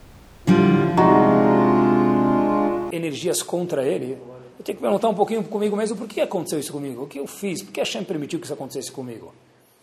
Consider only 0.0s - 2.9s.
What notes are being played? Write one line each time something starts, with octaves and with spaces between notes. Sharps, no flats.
A2 D3 F3 G3 F4
C3 G#3 D4 D#4 F4 F#4 A#5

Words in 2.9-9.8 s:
energias contra ele, eu tenho que perguntar um pouquinho comigo mesmo, por que aconteceu isso comigo? O que eu fiz? Por que Hashem permitiu que isso acontecesse comigo?